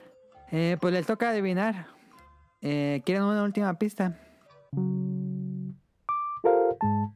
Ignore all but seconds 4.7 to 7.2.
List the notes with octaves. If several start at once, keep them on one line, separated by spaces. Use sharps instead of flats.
C#3 F#3
D6
F4 G4 A4 A#4 C5 F5
G#2 G#3 A5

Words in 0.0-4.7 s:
eh, pues les toca adivinar. Eh, ¿Quieren una última pista?